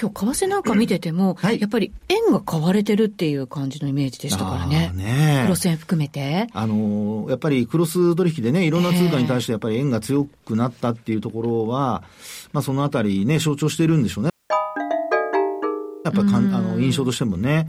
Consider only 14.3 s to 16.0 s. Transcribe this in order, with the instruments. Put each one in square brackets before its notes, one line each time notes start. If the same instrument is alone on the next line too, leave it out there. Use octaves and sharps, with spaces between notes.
[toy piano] D#5 G5 G#5 B5 D#6
D4 F5
D#4 E5 F5
F#4 A4 D5 D#5 F5 G#5
D#4 G4 F5 G#5 A#5
D#4 G#4 A#4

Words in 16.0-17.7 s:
やっぱりあの、印象としてもね。